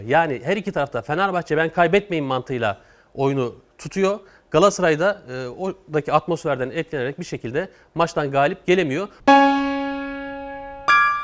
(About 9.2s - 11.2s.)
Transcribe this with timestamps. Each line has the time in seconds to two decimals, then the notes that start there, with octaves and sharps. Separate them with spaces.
9.28 C#4 C#5 G#5
10.88 D6 F6 G#6 D7